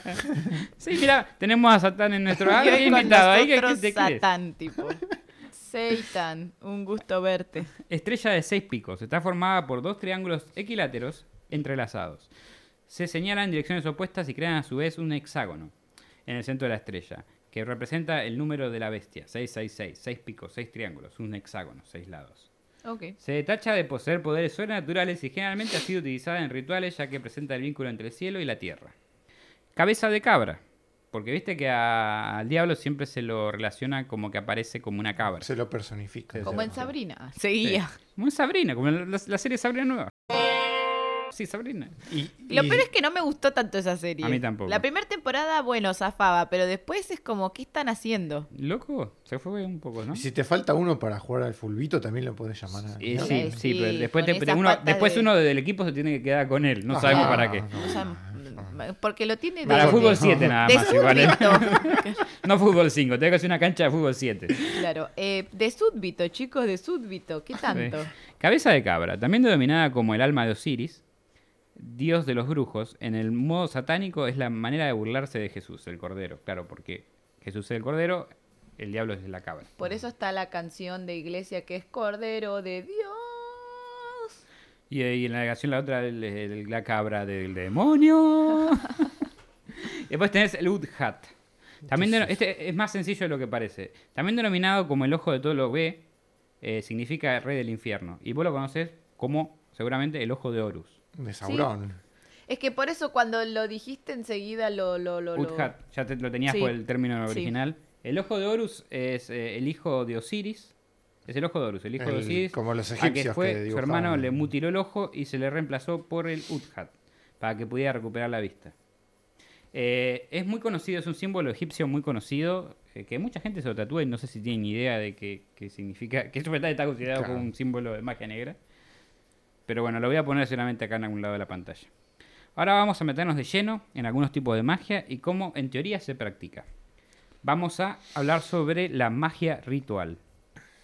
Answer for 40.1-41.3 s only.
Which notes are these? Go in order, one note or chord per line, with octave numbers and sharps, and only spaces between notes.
A#3 C4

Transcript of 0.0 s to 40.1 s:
Sí, mira, tenemos a Satán en nuestro hogar. invitado ahí. ¿qué- qué nosotros te? Satán, tipo. Seitan, un gusto verte. Estrella de seis picos. Está formada por dos triángulos equiláteros entrelazados. Se señalan en direcciones opuestas y crean a su vez un hexágono en el centro de la estrella, que representa el número de la bestia. 666, seis picos, seis triángulos, un hexágono, seis lados. Ok. Se detacha de poseer poderes sobrenaturales y generalmente ha sido utilizada en rituales ya que presenta el vínculo entre el cielo y la tierra. Cabeza de cabra. Porque viste que a- al diablo siempre se lo relaciona como que aparece como una cabra. Se lo personifica. Como en Sabrina. Seguía. Sí. Como en Sabrina, como en la, la serie Sabrina nueva.